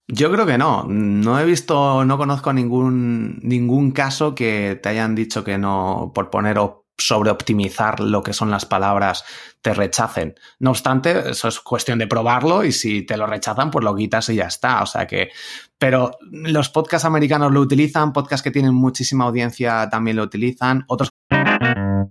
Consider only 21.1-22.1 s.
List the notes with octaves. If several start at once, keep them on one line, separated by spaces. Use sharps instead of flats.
C#3 G3 D#4
F#3 G#3 C4 D4 D#4 F4
B2 A#3 F#4
G2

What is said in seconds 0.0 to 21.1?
Yo creo que no. No he visto, no conozco ningún, ningún caso que te hayan dicho que no, por poner sobre optimizar lo que son las palabras, te rechacen. No obstante, eso es cuestión de probarlo y si te lo rechazan, pues lo quitas y ya está. O sea que, pero los podcasts americanos lo utilizan, podcasts que tienen muchísima audiencia también lo utilizan, otros